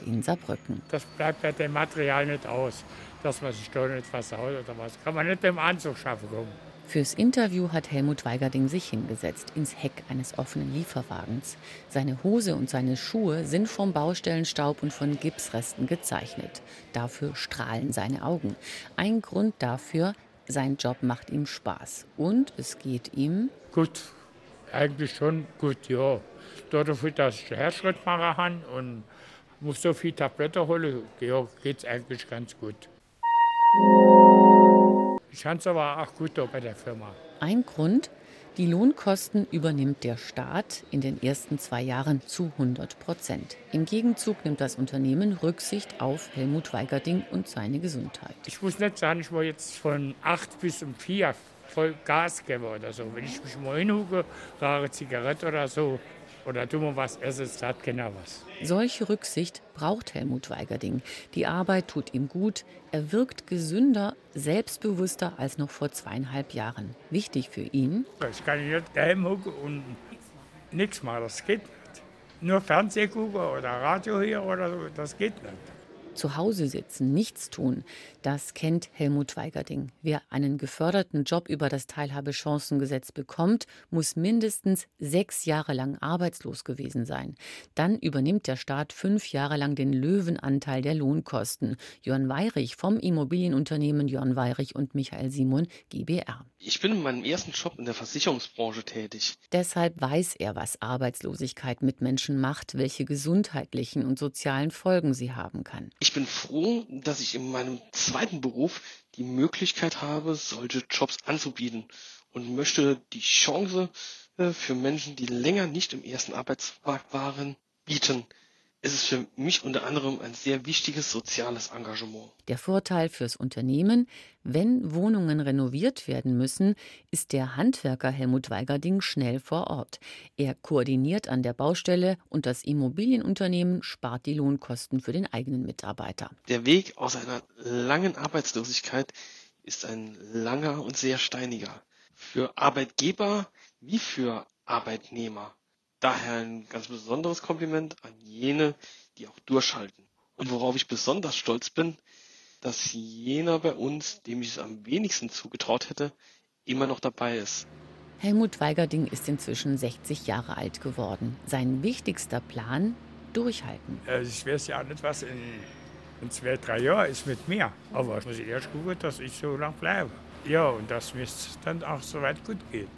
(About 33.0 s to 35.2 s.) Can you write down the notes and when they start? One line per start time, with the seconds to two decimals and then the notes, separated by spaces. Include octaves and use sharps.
33.23 A#5
33.76 F#3 G#3 C4